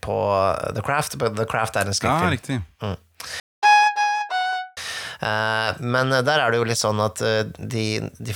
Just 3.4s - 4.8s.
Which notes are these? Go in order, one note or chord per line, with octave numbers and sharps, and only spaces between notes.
G#5
G#5
F#5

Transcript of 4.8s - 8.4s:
men eh, der er det jo litt sånn at eh, de, de